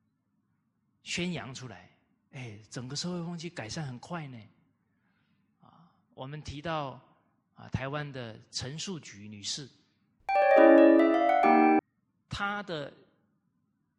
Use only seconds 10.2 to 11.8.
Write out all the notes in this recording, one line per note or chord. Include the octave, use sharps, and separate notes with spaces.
G5
D5
C#5
D#5
C#4 E4 G#4 D5
D5
E5
F5
F#5
A#3 D#4 G4 G5